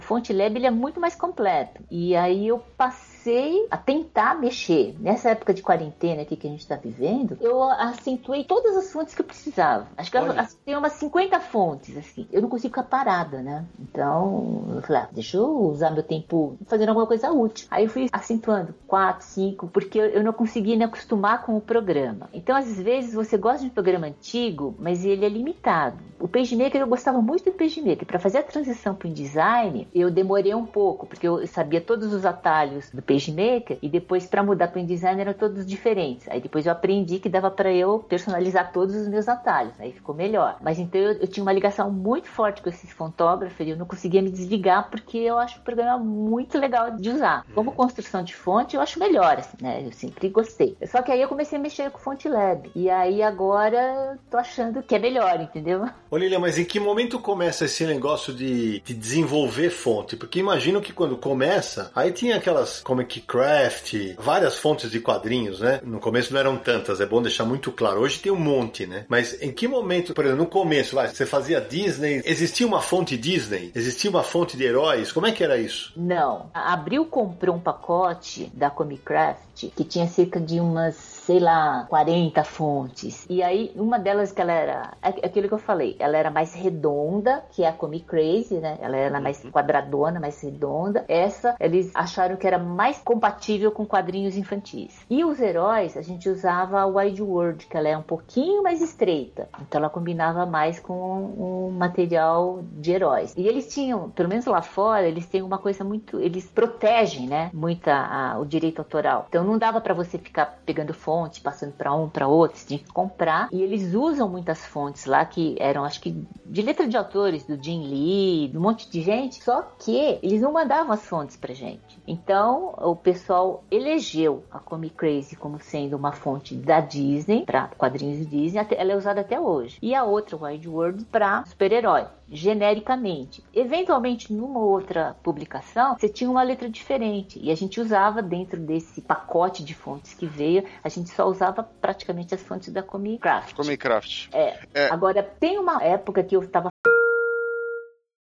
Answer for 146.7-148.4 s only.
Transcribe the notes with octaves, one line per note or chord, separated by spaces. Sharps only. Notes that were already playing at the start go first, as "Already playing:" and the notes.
A#4 F6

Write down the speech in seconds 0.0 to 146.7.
FontLab ele é muito mais completo. E aí eu passei a tentar mexer. Nessa época de quarentena aqui que a gente está vivendo, eu acentuei todas as fontes que eu precisava. Acho que Olha. tem umas 50 fontes, assim. Eu não consigo ficar parada, né? Então, eu falei, ah, deixa eu usar meu tempo fazendo alguma coisa útil. Aí eu fui acentuando quatro, cinco, porque eu, eu não conseguia me acostumar com o programa. Então, às vezes, você gosta de um programa antigo, mas ele é limitado. O PageMaker, eu gostava muito do PageMaker. Para fazer a transição para o InDesign, eu demorei um pouco, porque eu sabia todos os atalhos do PageMaker e depois para mudar para o InDesign eram todos diferentes. Aí depois eu aprendi que dava para eu personalizar todos os meus atalhos. Aí ficou melhor. Mas então eu, eu tinha uma ligação muito forte com esse fontógrafo e eu não conseguia me desligar porque eu acho o programa muito legal de usar. Como construção de fonte, eu acho melhor, assim, né? Eu sempre gostei. Só que aí eu comecei a mexer com Fonte Lab. E aí agora tô achando que é melhor, entendeu? Ô Lilian, mas em que momento começa esse negócio de, de desenvolver fonte? Porque imagino que quando começa, aí tinha aquelas Comic Craft, várias fontes de quadrinhos, né? No começo não eram tantas, é bom deixar muito claro. Hoje tem um monte, né? Mas em que momento, por exemplo, no começo, vai, você fazia Disney, existia uma fonte Disney? Existia uma fonte de heróis? Como é que era isso? Não. A Abril comprou um pacote da Comic Craft que tinha cerca de umas sei lá, 40 fontes. E aí, uma delas que ela era, é aquilo que eu falei, ela era mais redonda, que é a Comic Crazy, né? Ela era mais quadradona, mais redonda. Essa, eles acharam que era mais compatível com quadrinhos infantis. E os heróis, a gente usava a Wide World, que ela é um pouquinho mais estreita. Então ela combinava mais com um material de heróis. E eles tinham, pelo menos lá fora, eles têm uma coisa muito, eles protegem, né? Muito a, o direito autoral. Então não dava para você ficar pegando fonte fonte, passando para um, para outro, você tinha que comprar. E eles usam muitas fontes lá que eram, acho que, de letra de autores, do Jim Lee, de um monte de gente, só que eles não mandavam as fontes pra gente. Então, o pessoal elegeu a Comic Crazy como sendo uma fonte da Disney, para quadrinhos de Disney, ela é usada até hoje. E a outra, Wide World, para super-herói genericamente. Eventualmente, numa outra publicação, você tinha uma letra diferente e a gente usava dentro desse pacote de fontes que veio, a gente só usava praticamente as fontes da Comic Craft. Comic Craft. É. É. Agora, tem uma época que eu estava